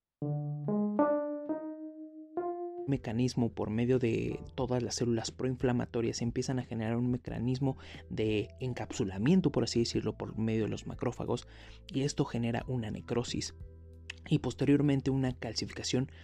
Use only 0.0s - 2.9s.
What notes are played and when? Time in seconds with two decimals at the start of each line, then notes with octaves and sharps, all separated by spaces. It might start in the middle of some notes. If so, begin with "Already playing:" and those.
0.22 D3
0.68 G#3
0.99 D4
1.49 D#4
2.37 F4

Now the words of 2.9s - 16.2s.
mecanismo por medio de todas las células proinflamatorias, empiezan a generar un mecanismo de encapsulamiento, por así decirlo, por medio de los macrófagos, y esto genera una necrosis y posteriormente una calcificación